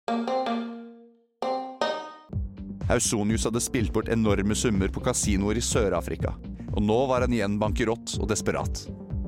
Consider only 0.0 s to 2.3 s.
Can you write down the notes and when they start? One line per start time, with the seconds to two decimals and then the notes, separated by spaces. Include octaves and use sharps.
0.08 A#3
0.28 C4
0.46 A#3
1.42 C4
1.81 D#4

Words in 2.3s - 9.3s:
Ausonius hadde spilt bort enorme summer på kasinoer i Sør-Afrika, og nå var han igjen bankerott og desperat.